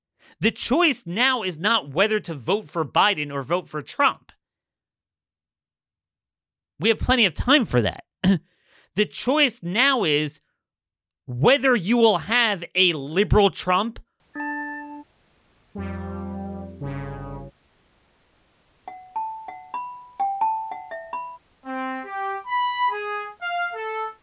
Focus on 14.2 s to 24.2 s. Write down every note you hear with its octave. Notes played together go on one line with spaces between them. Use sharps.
D4 A5 A6
F2 G3
G1 C#3
F#5
A5
F#5
B5
G5
A5
F#5
E5
B5
C4
G4
B5
G#4
F5
A4